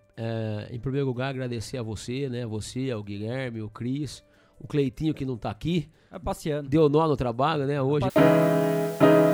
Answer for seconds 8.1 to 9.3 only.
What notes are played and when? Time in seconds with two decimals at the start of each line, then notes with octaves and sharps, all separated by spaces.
8.16 C#3 E3 G#3 D#4
9.00 C#3 E3 G#3 D#4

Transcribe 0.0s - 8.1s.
é, em primeiro lugar, agradecer a você, né? Você, ao Guilherme, o Cris, o Cleitinho que não está aqui. É passeando. Deu nó no trabalho, né? Hoje